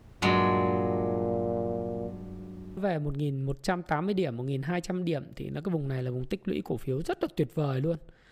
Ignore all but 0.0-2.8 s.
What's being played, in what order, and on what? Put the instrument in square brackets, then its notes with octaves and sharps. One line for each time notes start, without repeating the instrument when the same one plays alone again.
[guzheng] G2 F#3 G#3 [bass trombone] A#2